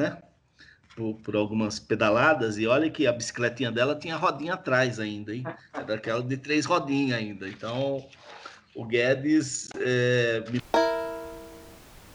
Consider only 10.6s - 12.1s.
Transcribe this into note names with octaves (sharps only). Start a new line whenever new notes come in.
E4 A#4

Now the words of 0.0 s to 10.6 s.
né? Por, por, algumas pedaladas, e olha que a bicicletinha dela tinha rodinha atrás ainda, hein? Era aquela de três rodinhas ainda. Então, o Guedes é, me